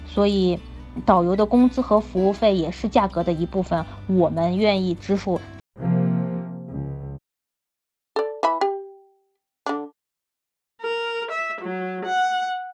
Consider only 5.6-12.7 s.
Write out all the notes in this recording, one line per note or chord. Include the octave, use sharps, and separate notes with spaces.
C3 F3 A#3
C#2
A4 D5
E3 E5 B5
G4
D3 D4
A#4
E5
F#3
F#5